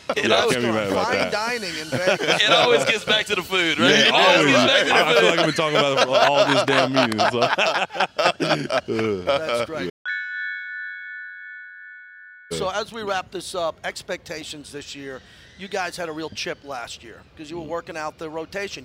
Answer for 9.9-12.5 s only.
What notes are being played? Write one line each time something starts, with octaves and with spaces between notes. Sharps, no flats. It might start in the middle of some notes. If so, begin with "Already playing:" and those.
F#6 G#6 A6 C#7